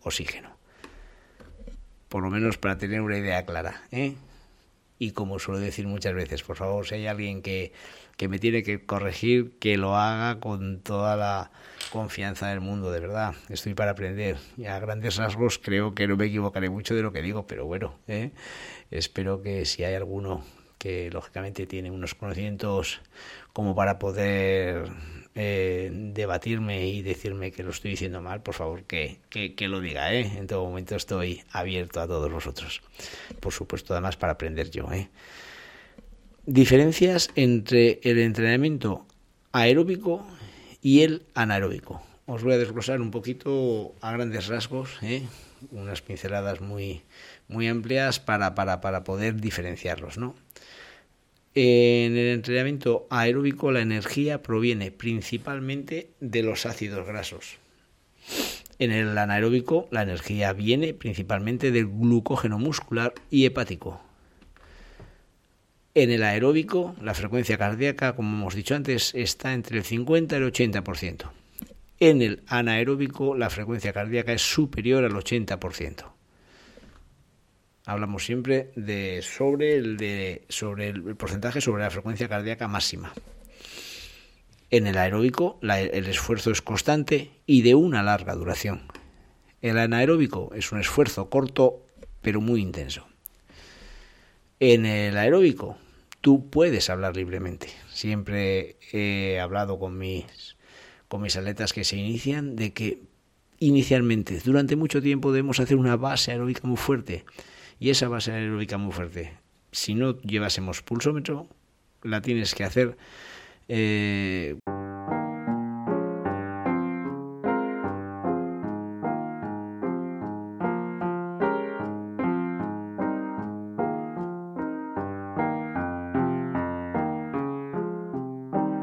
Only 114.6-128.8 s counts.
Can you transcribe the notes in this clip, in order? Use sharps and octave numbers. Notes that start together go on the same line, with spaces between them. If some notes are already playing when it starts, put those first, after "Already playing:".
G2
D#3 A#3
A#2
F3 G#3 C#4
G2
F3 C4
C#3
G#3 C4 F4 A#4
G2
F3 C4 F4 G#4
G#2
D#3 A#3 F4
G#2
F3 C4 G4
G#2
F3 A#3
F3
G#3 C#4 G4 A#4
G#2
F3 C4
G#2
G3 C4 D#4 A#4
G#2
D#3 A#3 F4 G#4
F3
C4 D#4 A#4
G2
D#3 A#3
F2
C3 F3
F2
D#3 A#3
C#3
F3 G#3
C3
D#3 G3 C4 D#4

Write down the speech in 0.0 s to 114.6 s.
oxígeno. Por lo menos para tener una idea clara, ¿eh? Y como suelo decir muchas veces, por favor, si hay alguien que que me tiene que corregir, que lo haga con toda la confianza del mundo, de verdad. Estoy para aprender. Y a grandes rasgos creo que no me equivocaré mucho de lo que digo, pero bueno, ¿eh? espero que si hay alguno que lógicamente tiene unos conocimientos como para poder eh, debatirme y decirme que lo estoy diciendo mal, por favor que, que, que, lo diga, ¿eh? En todo momento estoy abierto a todos vosotros. Por supuesto, además para aprender yo, ¿eh? Diferencias entre el entrenamiento aeróbico y el anaeróbico. Os voy a desglosar un poquito a grandes rasgos, ¿eh? unas pinceladas muy, muy amplias para, para, para poder diferenciarlos. En el entrenamiento aeróbico la energía proviene principalmente de los ácidos grasos. En el anaeróbico la energía viene principalmente del glucógeno muscular y hepático, en el aeróbico, la frecuencia cardíaca, como hemos dicho antes, está entre el 50 y el 80%. En el anaeróbico, la frecuencia cardíaca es superior al 80%. Hablamos siempre de sobre el, de, sobre el porcentaje sobre la frecuencia cardíaca máxima. En el aeróbico, el esfuerzo es constante y de una larga duración. El anaeróbico es un esfuerzo corto pero muy intenso. En el aeróbico, tú puedes hablar libremente. Siempre he hablado con mis, con mis atletas que se inician de que inicialmente, durante mucho tiempo, debemos hacer una base aeróbica muy fuerte. Y esa base aeróbica muy fuerte, si no llevásemos pulsómetro, la tienes que hacer eh,